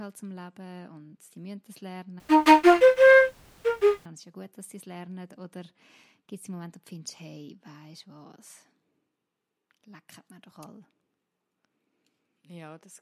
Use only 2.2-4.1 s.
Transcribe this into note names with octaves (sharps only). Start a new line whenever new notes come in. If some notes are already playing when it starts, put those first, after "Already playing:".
D#4
D#4
F4
C5
C5
A#4
G#4